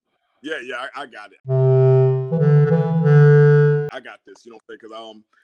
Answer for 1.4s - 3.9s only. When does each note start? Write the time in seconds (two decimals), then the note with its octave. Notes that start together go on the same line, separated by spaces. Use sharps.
1.47 C3
2.31 E3
2.39 D3
2.65 D3
2.70 E3
3.01 D3